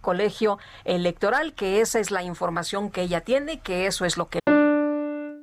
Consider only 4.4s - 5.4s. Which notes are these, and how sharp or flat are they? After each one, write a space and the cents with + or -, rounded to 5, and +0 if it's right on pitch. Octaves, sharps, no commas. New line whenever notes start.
D4 +5